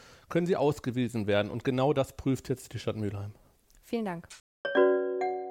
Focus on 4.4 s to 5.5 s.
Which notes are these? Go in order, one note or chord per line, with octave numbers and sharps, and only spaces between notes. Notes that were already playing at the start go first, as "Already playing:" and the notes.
C#5
C#4 F#4 B4 D5
F#5